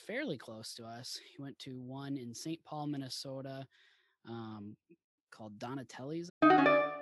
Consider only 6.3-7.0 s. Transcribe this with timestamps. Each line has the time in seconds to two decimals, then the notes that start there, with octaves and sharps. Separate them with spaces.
6.42 D#4
6.50 F#4
6.58 C#4
6.66 D5